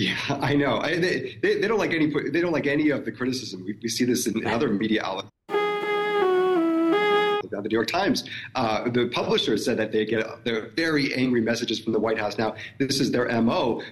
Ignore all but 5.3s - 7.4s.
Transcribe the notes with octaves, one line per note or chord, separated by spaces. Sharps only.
G#4
G#4
F#4
E4
G#4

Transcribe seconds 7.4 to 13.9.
The New York Times, uh, the publisher said that they get they're very angry messages from the White House. Now, this is their mo.